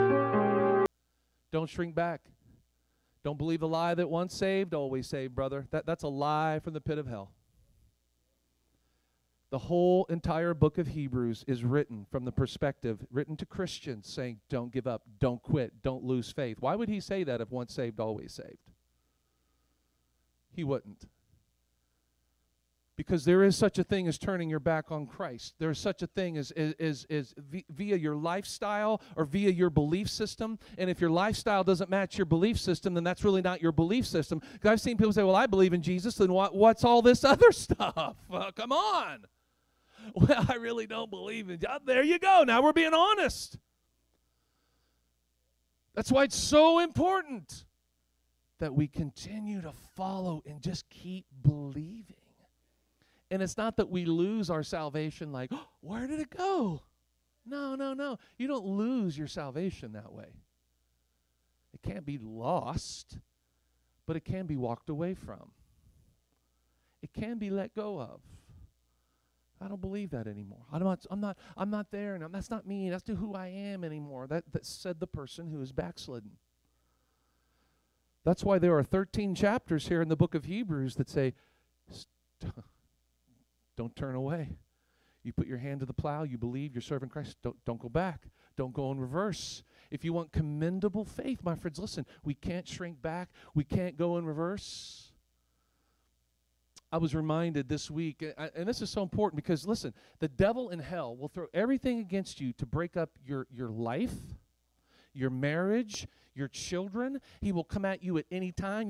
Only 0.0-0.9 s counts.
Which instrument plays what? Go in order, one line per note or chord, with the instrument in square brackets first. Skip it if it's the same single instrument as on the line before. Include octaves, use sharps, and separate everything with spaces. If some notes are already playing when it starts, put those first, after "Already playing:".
Already playing: [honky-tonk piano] A#2 [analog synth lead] G4
[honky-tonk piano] C#4
G#3
G#4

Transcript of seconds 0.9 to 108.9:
don't shrink back. Don't believe the lie that once saved, always saved, brother. That, that's a lie from the pit of hell. The whole entire book of Hebrews is written from the perspective, written to Christians, saying, don't give up, don't quit, don't lose faith. Why would he say that if once saved, always saved? He wouldn't. Because there is such a thing as turning your back on Christ. There is such a thing as, as, as, via your lifestyle or via your belief system. And if your lifestyle doesn't match your belief system, then that's really not your belief system. Because I've seen people say, Well, I believe in Jesus, then what, what's all this other stuff? Uh, come on. Well, I really don't believe in God. There you go. Now we're being honest. That's why it's so important that we continue to follow and just keep believing. And it's not that we lose our salvation like, oh, where did it go? No, no, no. You don't lose your salvation that way. It can't be lost, but it can be walked away from. It can be let go of. I don't believe that anymore. I'm not, I'm not, I'm not there, and that's not me. That's not who I am anymore. That, that said the person who is backslidden. That's why there are 13 chapters here in the book of Hebrews that say, don't turn away. You put your hand to the plow, you believe, you're serving Christ, don't, don't go back. Don't go in reverse. If you want commendable faith, my friends, listen, we can't shrink back, we can't go in reverse. I was reminded this week, uh, and this is so important because listen, the devil in hell will throw everything against you to break up your, your life, your marriage, your children. He will come at you at any time.